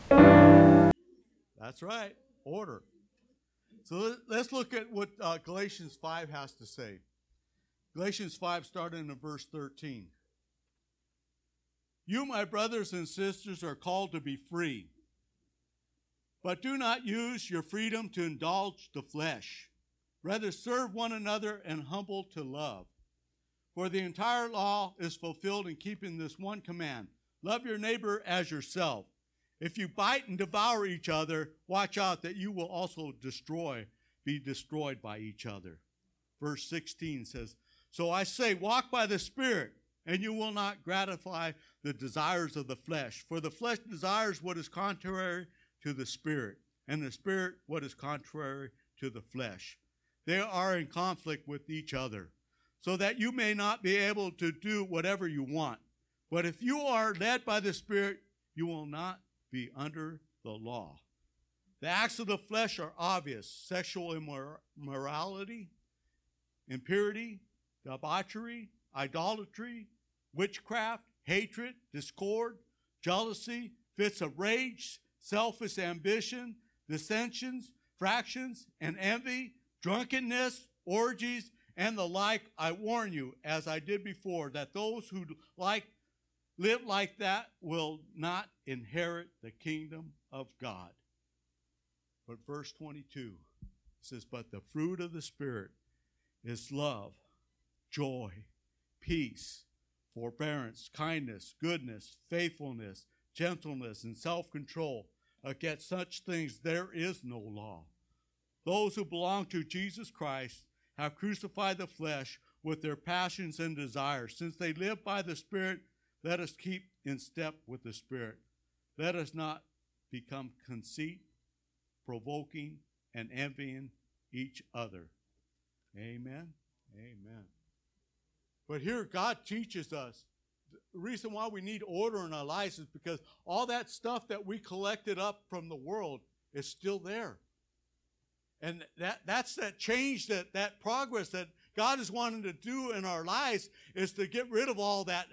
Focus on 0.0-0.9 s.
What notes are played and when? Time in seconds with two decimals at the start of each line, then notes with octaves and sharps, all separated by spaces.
0.11 C#4
0.18 G2 E3 G3 D4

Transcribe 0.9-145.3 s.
That's right, order. So let's look at what uh, Galatians 5 has to say. Galatians 5, starting in verse 13. You, my brothers and sisters, are called to be free. But do not use your freedom to indulge the flesh. Rather, serve one another and humble to love. For the entire law is fulfilled in keeping this one command love your neighbor as yourself. If you bite and devour each other, watch out that you will also destroy, be destroyed by each other. Verse 16 says, So I say, walk by the Spirit and you will not gratify the desires of the flesh. For the flesh desires what is contrary to the spirit, and the spirit what is contrary to the flesh. They are in conflict with each other, so that you may not be able to do whatever you want. But if you are led by the Spirit, you will not be under the law. The acts of the flesh are obvious sexual immorality, impurity, debauchery, idolatry, witchcraft, hatred, discord, jealousy, fits of rage, selfish ambition, dissensions, fractions, and envy, drunkenness, orgies, and the like I warn you, as I did before, that those who like live like that will not inherit the kingdom of God. But verse 22 says, But the fruit of the Spirit is love, joy, peace, forbearance, kindness, goodness, faithfulness, gentleness, and self control. Against such things there is no law. Those who belong to Jesus Christ have crucified the flesh with their passions and desires. Since they live by the Spirit, let us keep in step with the Spirit. Let us not become conceit, provoking, and envying each other. Amen. Amen. But here, God teaches us the reason why we need order in our lives is because all that stuff that we collected up from the world is still there. And that, that's that change, that, that progress that God is wanting to do in our lives is to get rid of all that.